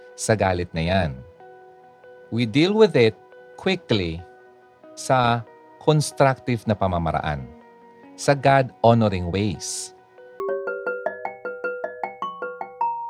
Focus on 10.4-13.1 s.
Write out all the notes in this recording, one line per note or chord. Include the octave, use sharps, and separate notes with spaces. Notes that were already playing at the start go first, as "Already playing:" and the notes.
Already playing: G4
C#5
B4
B4
D#5
G5
B4
B4
D#5
G5
C#6
B4
G5
A#5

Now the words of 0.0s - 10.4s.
sa galit na yan. We deal with it quickly sa constructive na pamamaraan, sa God-honoring ways.